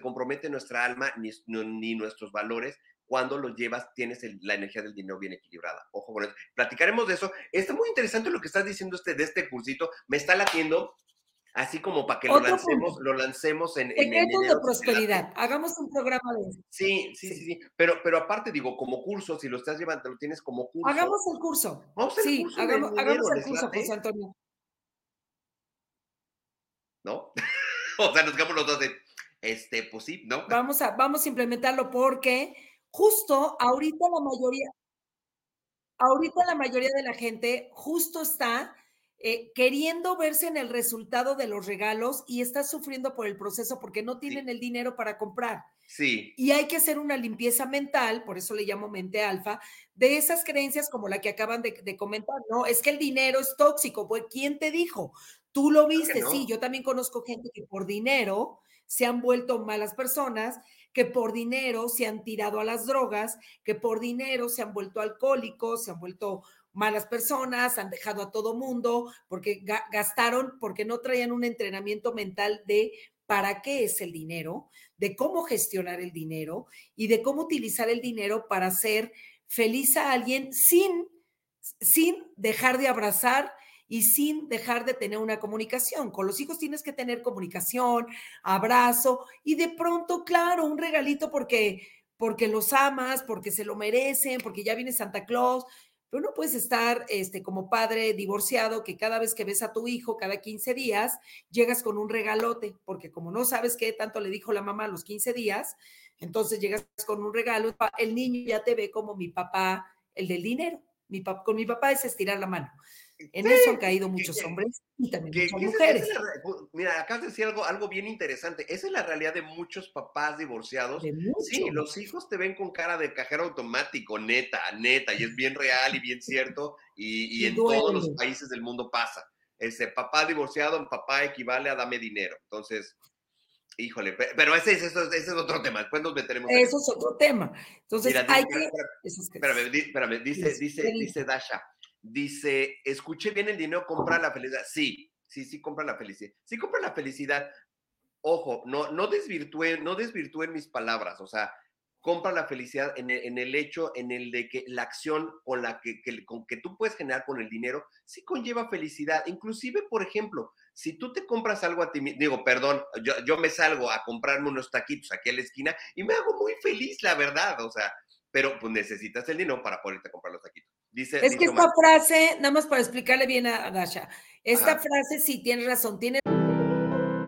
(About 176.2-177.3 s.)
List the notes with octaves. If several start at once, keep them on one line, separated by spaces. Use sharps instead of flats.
C3 E3 G3 A4
A#4
A#4
B4
B4
C5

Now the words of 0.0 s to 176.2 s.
compromete nuestra alma ni, ni nuestros valores cuando lo llevas, tienes la energía del dinero bien equilibrada. Ojo con eso. Platicaremos de eso. Está muy interesante lo que estás diciendo este, de este cursito. Me está latiendo así como para que lo lancemos, lo lancemos en... Secretos de prosperidad. Hagamos un programa de eso. Sí, sí, sí, sí, Pero, pero aparte digo, como curso, si lo estás llevando, lo tienes como curso. Hagamos el curso. Vamos a sí, curso hagamos, hagamos el curso, José Antonio. ¿No? o sea, nos quedamos los dos de este, pues sí, ¿no? Vamos a, vamos a implementarlo porque justo ahorita la mayoría, ahorita la mayoría de la gente justo está eh, queriendo verse en el resultado de los regalos y está sufriendo por el proceso porque no tienen el dinero para comprar. Sí. Y hay que hacer una limpieza mental, por eso le llamo mente alfa, de esas creencias como la que acaban de, comentar, ¿no? Es que el dinero es tóxico. Pues, ¿quién te dijo? Tú lo viste, sí. Yo también conozco gente que por dinero se han vuelto malas personas, que por dinero se han tirado a las drogas, que por dinero se han vuelto alcohólicos, se han vuelto malas personas, han dejado a todo mundo porque gastaron, porque no traían un entrenamiento mental de para qué es el dinero, de cómo gestionar el dinero y de cómo utilizar el dinero para hacer feliz a alguien sin, sin dejar de abrazar y sin dejar de tener una comunicación. Con los hijos tienes que tener comunicación, abrazo y de pronto, claro, un regalito porque porque los amas, porque se lo merecen, porque ya viene Santa Claus, pero no puedes estar este, como padre divorciado que cada vez que ves a tu hijo, cada 15 días, llegas con un regalote, porque como no sabes qué tanto le dijo la mamá a los 15 días, entonces llegas con un regalo, el niño ya te ve como mi papá, el del dinero. Mi con mi papá es estirar la mano. En eso han caído muchos hombres y también muchas mujeres. mira, acabas de decir algo, algo bien interesante. Esa es la realidad de muchos papás divorciados. Sí, los hijos te ven con cara de cajero automático, neta, neta, y es bien real y bien cierto, y, en todos los países del mundo pasa. Ese papá divorciado, papá equivale a dame dinero. Entonces, híjole, pero ese, ese, ese es otro tema. Después nos meteremos. Eso es otro tema. Entonces, hay que. Espérame, espérame, dice, dice, dice Dasha Dice, escuché bien el dinero, compra la felicidad. Sí, sí, sí, compra la felicidad. Sí, compra la felicidad. Ojo, no, no desvirtúen, no desvirtúen mis palabras. O sea, compra la felicidad en el, hecho, en el de que la acción con la que, con que tú puedes generar con el dinero, sí conlleva felicidad. Inclusive, por ejemplo, si tú te compras algo a ti digo, perdón, yo, yo me salgo a comprarme unos taquitos aquí a la esquina y me hago muy feliz, la verdad. O sea, pero pues necesitas el dinero para poderte comprar los taquitos. Dice, es que esta frase, nada más para explicarle bien a Dasha, esta frase sí tiene razón, tiene